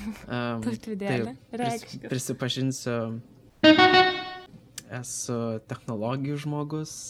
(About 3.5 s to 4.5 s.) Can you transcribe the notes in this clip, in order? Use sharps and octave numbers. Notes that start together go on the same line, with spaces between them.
D#4
F#4
F#4